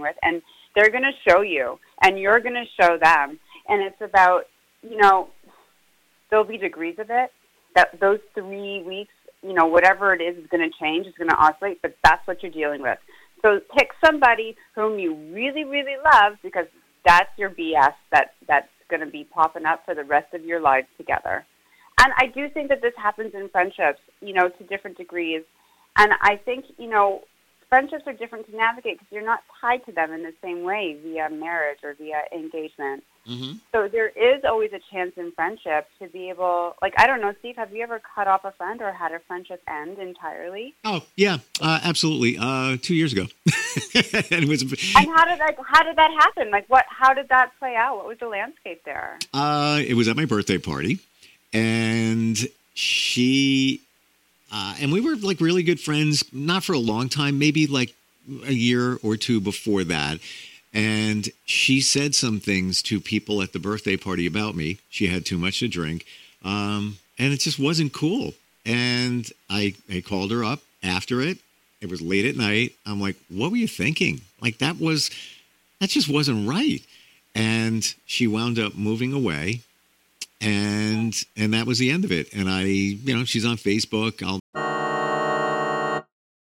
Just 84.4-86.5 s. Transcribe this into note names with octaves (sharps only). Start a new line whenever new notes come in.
D3 D#3 A3 F#4 D#5 F6